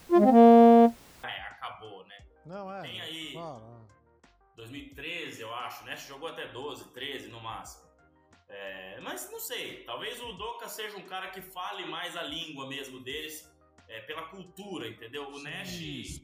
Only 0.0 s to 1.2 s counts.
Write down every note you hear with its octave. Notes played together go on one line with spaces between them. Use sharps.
F4
G#3
C4
A#3